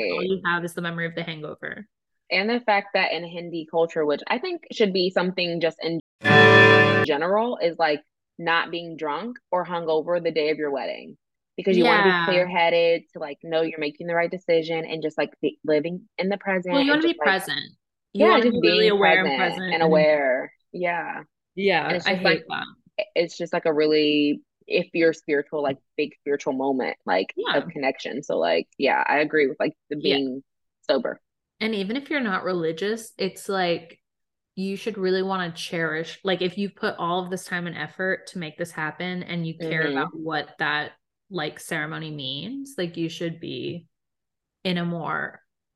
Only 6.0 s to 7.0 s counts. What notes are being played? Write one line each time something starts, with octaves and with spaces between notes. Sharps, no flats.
A2 D3 G3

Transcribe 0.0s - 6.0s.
like all you have is the memory of the hangover. And the fact that in Hindi culture, which I think should be something just in